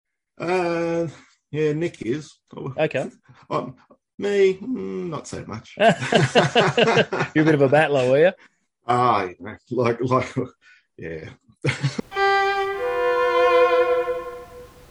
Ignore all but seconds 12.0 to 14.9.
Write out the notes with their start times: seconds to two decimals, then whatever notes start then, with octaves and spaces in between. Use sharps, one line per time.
12.14 G4
12.79 F4 B4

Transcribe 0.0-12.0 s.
uh, yeah, Nick is. Okay. Um, me, mm, not so much. You're a bit of a battler, were you? Ah, you know, like, like, yeah,